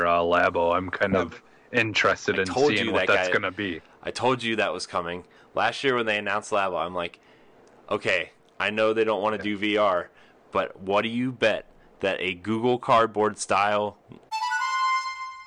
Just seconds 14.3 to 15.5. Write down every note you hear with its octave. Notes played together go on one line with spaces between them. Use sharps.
A5
B5
F#6
C6